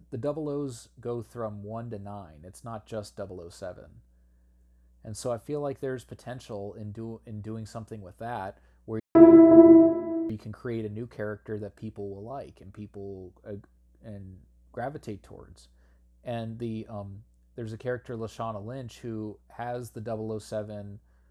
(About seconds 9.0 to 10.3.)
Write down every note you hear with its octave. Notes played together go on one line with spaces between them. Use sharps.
E4
E4